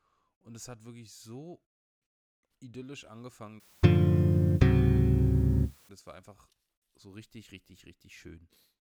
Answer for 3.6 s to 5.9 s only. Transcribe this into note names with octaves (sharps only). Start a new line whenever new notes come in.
F#2 A2 D3 F3
C#2 G#2 C3 F#3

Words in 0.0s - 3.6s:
Und es hat wirklich so idyllisch angefangen.